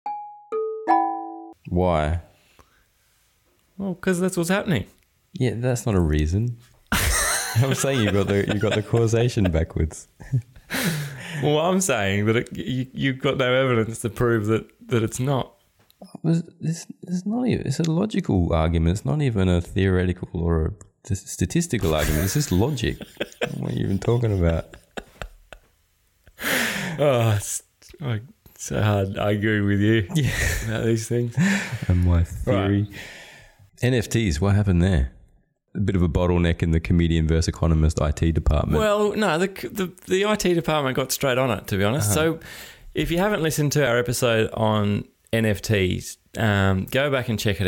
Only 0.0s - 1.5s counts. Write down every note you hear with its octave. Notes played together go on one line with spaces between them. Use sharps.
G#5
A4
E4 D#5 F#5 G5 B5